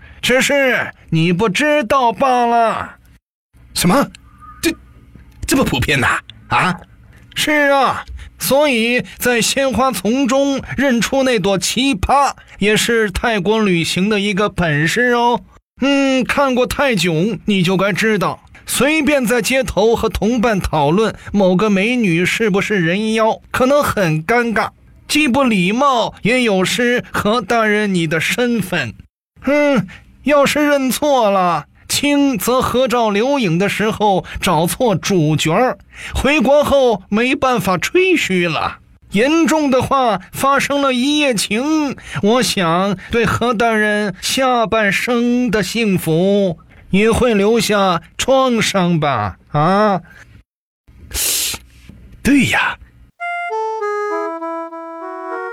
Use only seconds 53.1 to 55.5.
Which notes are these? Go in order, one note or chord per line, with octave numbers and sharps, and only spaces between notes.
F5
A4
G#4
E4
E4
E4
F#4
A#4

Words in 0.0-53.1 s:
只是你不知道罢了。什么？这这么普遍呐？啊？是啊，所以在鲜花丛中认出那朵奇葩，也是泰国旅行的一个本事哦。嗯，看过泰囧，你就该知道，随便在街头和同伴讨论某个美女是不是人妖，可能很尴尬，既不礼貌，也有失何大人你的身份。嗯。要是认错了，轻则合照留影的时候找错主角回国后没办法吹嘘了；严重的话，发生了一夜情，我想对何大人下半生的幸福也会留下创伤吧？啊，对呀，